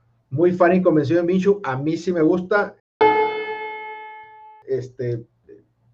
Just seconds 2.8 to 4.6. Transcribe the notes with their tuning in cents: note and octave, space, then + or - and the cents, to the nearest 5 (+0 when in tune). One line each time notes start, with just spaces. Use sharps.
A4 -35